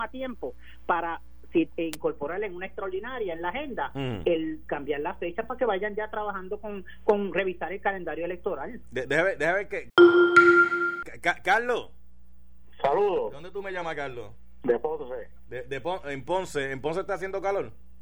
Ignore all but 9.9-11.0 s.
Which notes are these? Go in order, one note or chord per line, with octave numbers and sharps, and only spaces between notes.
F4
F6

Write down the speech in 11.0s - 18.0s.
Ca- Ca- Carlos, ¿de Saludos, dónde tú me llamas, Carlos? De Ponce. De, de Pon- en Ponce, en Ponce está haciendo calor.